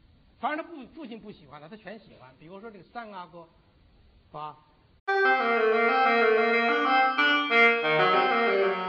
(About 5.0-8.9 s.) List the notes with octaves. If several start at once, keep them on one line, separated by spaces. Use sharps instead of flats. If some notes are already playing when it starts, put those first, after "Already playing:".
G4
C4
A#3
A3
A#3
C4
A#3
A3
A#3
A#3
D4
C4
D4
A#3
D#3
F#3
C4
A#3
G3
F#3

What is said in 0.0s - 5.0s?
凡是他父父亲不喜欢的，他全喜欢。比如说这个三阿哥，啊，